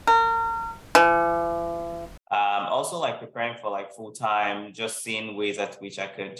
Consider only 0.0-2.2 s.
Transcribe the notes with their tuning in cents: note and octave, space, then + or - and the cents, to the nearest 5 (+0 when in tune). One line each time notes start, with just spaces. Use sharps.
A#4 -30
E3 +45